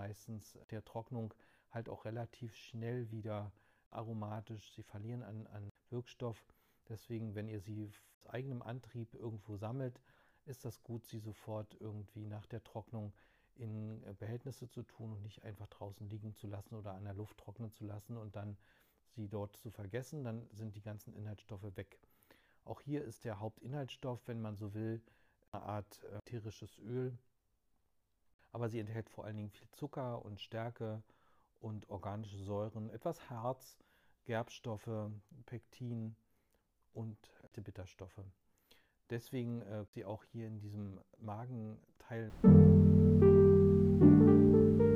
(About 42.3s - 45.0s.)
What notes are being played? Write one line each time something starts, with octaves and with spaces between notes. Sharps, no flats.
F#2 D#3 G3 A#3 A4
G4
G2 D#3 A3 D4 F#4
A4
G4
A4
A#4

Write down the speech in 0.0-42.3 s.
meistens der Trocknung halt auch relativ schnell wieder aromatisch. Sie verlieren an, an Wirkstoff. Deswegen, wenn ihr sie aus eigenem Antrieb irgendwo sammelt, ist das gut, sie sofort irgendwie nach der Trocknung in äh, Behältnisse zu tun und nicht einfach draußen liegen zu lassen oder an der Luft trocknen zu lassen und dann sie dort zu vergessen. Dann sind die ganzen Inhaltsstoffe weg. Auch hier ist der Hauptinhaltsstoff, wenn man so will, eine Art äh, ätherisches Öl. Aber sie enthält vor allen Dingen viel Zucker und Stärke und organische Säuren, etwas Harz, Gerbstoffe, Pektin und Bitterstoffe. Deswegen äh, sie auch hier in diesem Magenteil